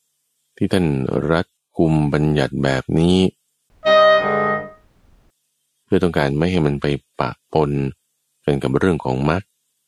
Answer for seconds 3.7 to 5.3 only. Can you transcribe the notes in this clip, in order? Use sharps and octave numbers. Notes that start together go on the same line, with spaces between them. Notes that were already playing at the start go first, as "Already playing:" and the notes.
C3 G3 D#5
G2 D3 G#3 D#5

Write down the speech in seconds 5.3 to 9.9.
เพื่อต้องการไม่ให้มันไปปะปนกันกับเรื่องของมรรค